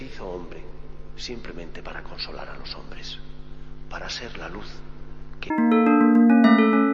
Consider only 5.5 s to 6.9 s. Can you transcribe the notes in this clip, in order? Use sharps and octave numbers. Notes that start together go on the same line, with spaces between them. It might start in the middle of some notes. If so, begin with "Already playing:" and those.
Already playing: D#4
A#3
A4
D4
A#3
A#3
C#4
A3 E5
A4
C#4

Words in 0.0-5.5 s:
hizo hombre simplemente para consolar a los hombres, para ser la luz que